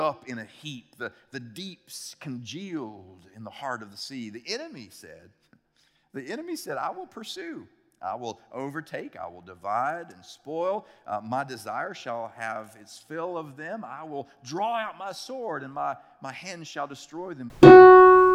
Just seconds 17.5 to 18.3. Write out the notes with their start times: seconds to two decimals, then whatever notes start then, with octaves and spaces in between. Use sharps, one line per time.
17.63 F#4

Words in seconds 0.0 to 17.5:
up in a heap, the, the deeps congealed in the heart of the sea. The enemy said, The enemy said, I will pursue. I will overtake, I will divide and spoil. Uh, my desire shall have its fill of them. I will draw out my sword, and my, my hand shall destroy them.